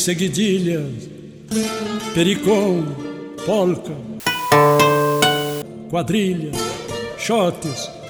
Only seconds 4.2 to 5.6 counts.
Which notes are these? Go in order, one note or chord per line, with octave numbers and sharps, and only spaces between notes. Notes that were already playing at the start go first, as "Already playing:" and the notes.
B4
D3
C5
F#5